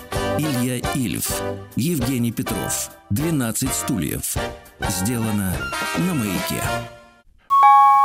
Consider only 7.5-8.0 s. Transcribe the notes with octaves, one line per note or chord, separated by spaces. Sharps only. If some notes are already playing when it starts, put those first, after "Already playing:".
Already playing: C#6
G#5